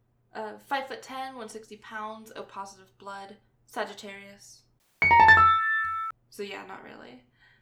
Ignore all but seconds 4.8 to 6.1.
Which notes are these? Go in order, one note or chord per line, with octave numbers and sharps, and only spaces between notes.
C#7
A#5
A5
A6
E6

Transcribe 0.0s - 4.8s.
Uh, 5 foot 10, 160 pounds, O positive blood, Sagittarius.